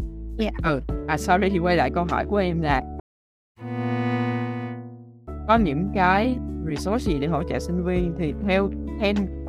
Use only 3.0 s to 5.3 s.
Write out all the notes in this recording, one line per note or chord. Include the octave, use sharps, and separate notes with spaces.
A#2 B3